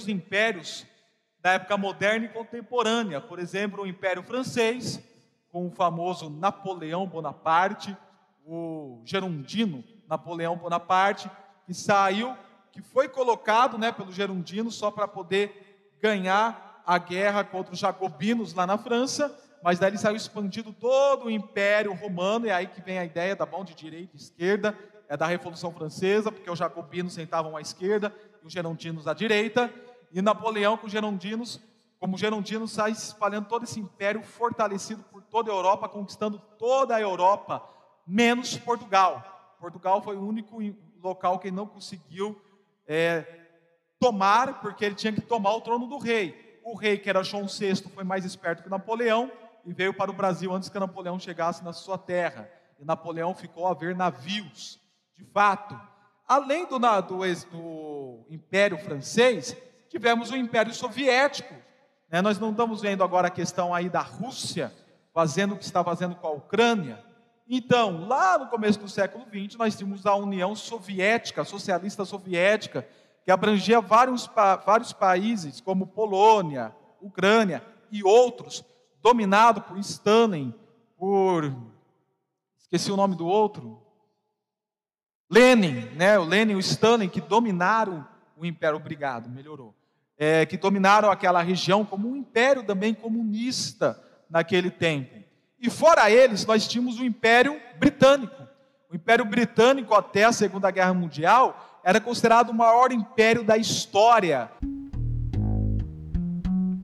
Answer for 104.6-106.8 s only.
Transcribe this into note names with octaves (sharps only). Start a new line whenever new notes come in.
C#4
D#1
G#1
D#2
F3
F#3